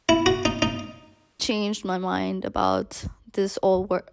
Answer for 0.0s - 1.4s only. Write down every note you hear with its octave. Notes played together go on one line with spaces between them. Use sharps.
E4
F#4
D#4
D#4